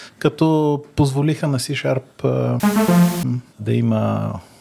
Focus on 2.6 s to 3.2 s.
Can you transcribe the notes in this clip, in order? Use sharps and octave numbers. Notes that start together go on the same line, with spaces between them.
G#3
A3
F3